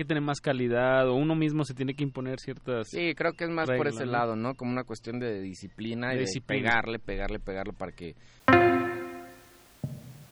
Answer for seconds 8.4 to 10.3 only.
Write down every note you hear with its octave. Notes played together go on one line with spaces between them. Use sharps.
C4 F4